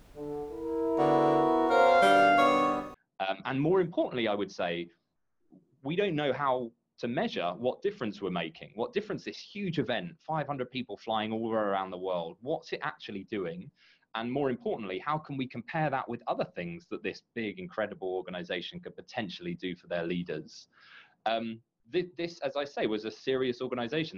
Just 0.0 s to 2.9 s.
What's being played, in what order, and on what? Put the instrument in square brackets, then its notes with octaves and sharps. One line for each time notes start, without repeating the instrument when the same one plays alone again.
[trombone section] D3
E4 A#4
[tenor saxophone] D3 [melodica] B3 F#4
[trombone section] C#4 C5 [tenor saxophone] A#4 [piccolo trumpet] F5
[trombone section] B2 D#3 D4 [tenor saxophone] G3 [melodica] B3
[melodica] G3 B3 D#6 [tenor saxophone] C#5